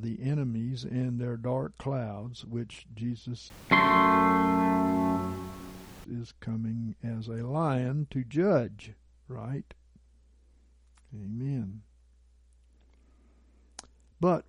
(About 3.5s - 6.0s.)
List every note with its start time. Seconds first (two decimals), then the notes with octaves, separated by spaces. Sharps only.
3.71 F#2 A3 C6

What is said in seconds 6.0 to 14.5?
is coming as a lion to judge, right? Amen. But